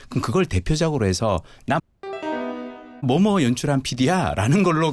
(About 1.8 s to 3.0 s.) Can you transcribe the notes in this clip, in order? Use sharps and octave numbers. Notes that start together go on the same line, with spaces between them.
G4
E5
D#4
B3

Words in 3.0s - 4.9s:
뭐뭐 연출한 PD야라는 걸로